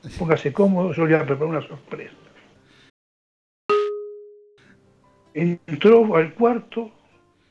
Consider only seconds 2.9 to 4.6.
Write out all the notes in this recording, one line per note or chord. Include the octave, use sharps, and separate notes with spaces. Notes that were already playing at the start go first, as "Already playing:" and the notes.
G#4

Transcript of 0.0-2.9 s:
póngase cómodo, yo le voy a preparar una sorpresa.